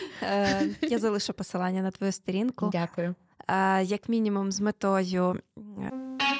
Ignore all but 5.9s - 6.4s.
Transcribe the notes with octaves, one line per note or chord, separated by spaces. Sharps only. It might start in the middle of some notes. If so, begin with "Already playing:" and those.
Already playing: C4
C#4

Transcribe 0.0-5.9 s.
Е, я залишу посилання на твою сторінку. Дякую. Е, як мінімум, з метою